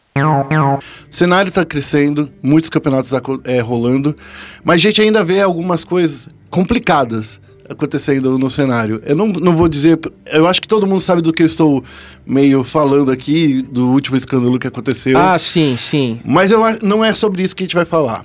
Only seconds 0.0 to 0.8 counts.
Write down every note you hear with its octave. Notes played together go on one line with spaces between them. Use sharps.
C#3
D#3
C#3
D#3
C#3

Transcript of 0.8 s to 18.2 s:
O cenário está crescendo, muitos campeonatos é, rolando, mas a gente ainda vê algumas coisas complicadas acontecendo no cenário. Eu não, não vou dizer. Eu acho que todo mundo sabe do que eu estou meio falando aqui, do último escândalo que aconteceu. Ah, sim, sim. Mas eu, a- não é sobre isso que a gente vai falar.